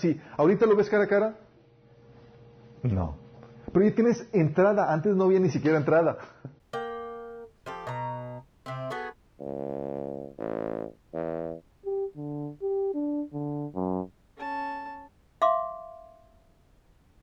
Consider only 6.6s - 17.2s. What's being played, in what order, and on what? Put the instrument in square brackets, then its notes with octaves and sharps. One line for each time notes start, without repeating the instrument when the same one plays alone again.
[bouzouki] A#3 G5
F3 G4 A4
B2 A#5
C3 C4
B3 F#4 G#4 A4
[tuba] C#2
A1
E2
[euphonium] G4
D3
G4
D4
D3
F#2
[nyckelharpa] C#4 A5
[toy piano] E5 F5 C6 D6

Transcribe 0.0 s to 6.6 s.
Sí, ¿ahorita lo ves cara a cara? No. Pero ya tienes entrada, antes no había ni siquiera entrada